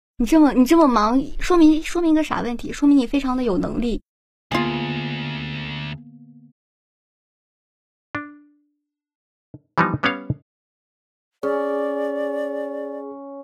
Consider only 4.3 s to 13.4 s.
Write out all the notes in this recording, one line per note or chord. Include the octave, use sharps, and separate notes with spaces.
D2 D3 A#3 B3 F4 G#4
D4
E3 F3 G3 B3 D#4
G3 B3 C#4 B4 C#5 F5
C#4 G#4 D5